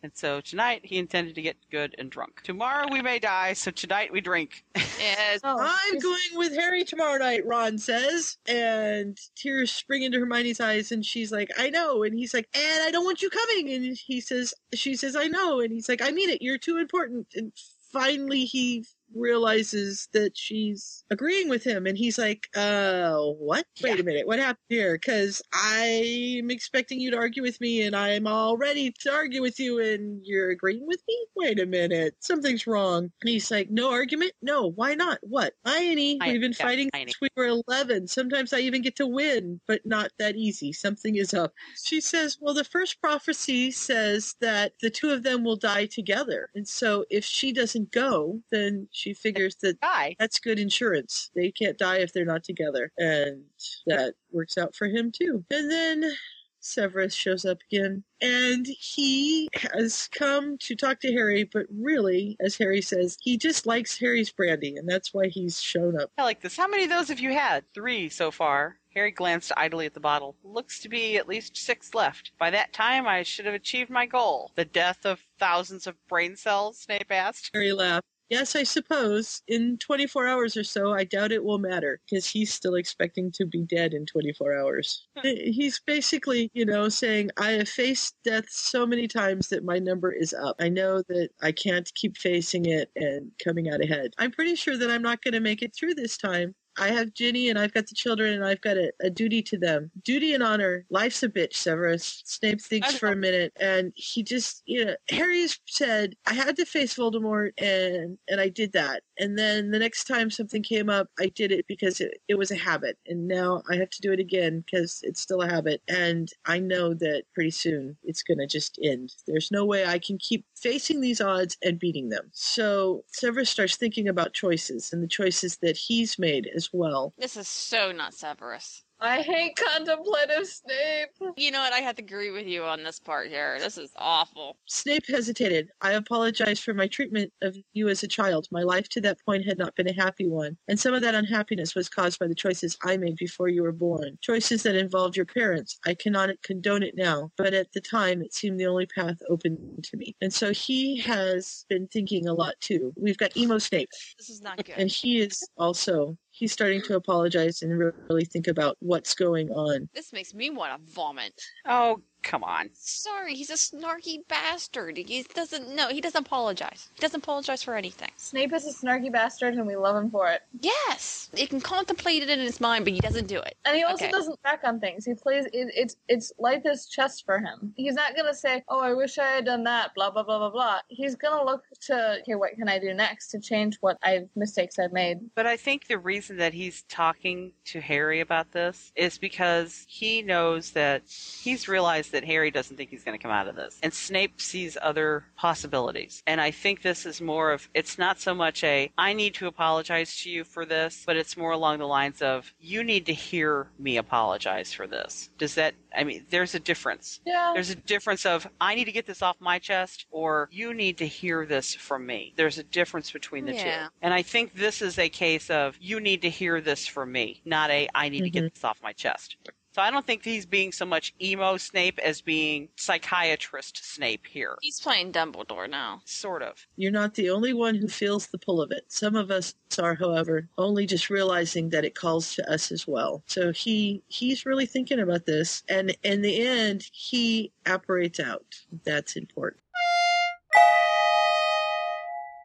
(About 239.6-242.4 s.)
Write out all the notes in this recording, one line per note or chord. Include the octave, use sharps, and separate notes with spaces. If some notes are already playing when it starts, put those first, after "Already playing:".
F5
D#5 F5 G#5 B6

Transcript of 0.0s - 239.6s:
And so tonight he intended to get good and drunk. Tomorrow we may die, so tonight we drink. Yeah, Oh, I'm going with Harry tomorrow night, Ron says. And tears spring into Hermione's eyes, and she's like, I know. And he's like, and I don't want you coming. And he says, she says, I know. And he's like, I mean it. You're too important. And finally he realizes that she's agreeing with him. And he's like, uh, what? Wait Yeah. a minute. What happened here? Because I'm expecting you to argue with me, and I'm all ready to argue with you, and you're agreeing with me? Wait a minute. Something's wrong. And he's like, no argument? No, why not? What? Iony, I- we've been yeah, fighting since we were 11. Sometimes I even get to win, but not that easy. Something is up. She says, well, the first prophecy says that the two of them will die together. And so if she doesn't go, then She figures that Die. that's good insurance. They can't die if they're not together. And that works out for him too. And then Severus shows up again. And he has come to talk to Harry, but really, as Harry says, he just likes Harry's brandy, and that's why he's shown up. I like this. How many of those have you had? Three so far. Harry glanced idly at the bottle. Looks to be at least six left. By that time, I should have achieved my goal. The death of thousands of brain cells, Snape asked. Harry laughed. Yes, I suppose. In 24 hours or so, I doubt it will matter, because he's still expecting to be dead in 24 hours. he's basically, you know, saying, I have faced death so many times that my number is up. I know that I can't keep facing it and coming out ahead. I'm pretty sure that I'm not going to make it through this time. I have Ginny and I've got the children and I've got a, a duty to them. Duty and honor. Life's a bitch, Severus. Snape thinks for a minute and he just, you know, Harry said, I had to face Voldemort and, and I did that. And then the next time something came up, I did it because it, it was a habit. And now I have to do it again because it's still a habit. And I know that pretty soon it's going to just end. There's no way I can keep facing these odds and beating them. So Severus starts thinking about choices and the choices that he's made as well. This is so not Severus. I hate contemplative Snape. You know what? I have to agree with you on this part here. This is awful. Snape hesitated. I apologize for my treatment of you as a child. My life to that point had not been a happy one, and some of that unhappiness was caused by the choices I made before you were born. Choices that involved your parents. I cannot condone it now, but at the time it seemed the only path open to me. And so he has been thinking a lot too. We've got emo Snape, This is not good. and he is also he's starting to apologize and really think about what's going on. this makes me want to vomit. Oh, come on. Sorry, he's a snarky bastard. He doesn't no, he doesn't apologize. He doesn't apologize for anything. Snape is a snarky bastard and we love him for it. Yes, he can contemplate it in his mind, but he doesn't do it. And he also Okay. doesn't back on things. He plays it, it's it's life is chess for him. He's not gonna say, "Oh, I wish I had done that." Blah blah blah blah blah. He's gonna look to, okay, what can I do next to change what I mistakes I've made? But I think the reason that he's talking to Harry about this is because he knows that he's realized that Harry doesn't think he's going to come out of this. And Snape sees other possibilities. And I think this is more of, it's not so much a, I need to apologize to you for this, but it's more along the lines of, you need to hear me apologize for this. Does that, I mean, there's a difference. Yeah. There's a difference of I need to get this off my chest or you need to hear this from me. There's a difference between the Yeah. two. And I think this is a case of you need to hear this from me, not a I need to get mm-hmm. this off my chest. So I don't think he's being so much emo Snape as being psychiatrist Snape here. He's playing Dumbledore now. Sort of. You're not the only one who feels the pull of it. Some of us are, however, only just realizing that it calls to us as well. So he he's really thinking about this, and in the end, he apparates out. That's important.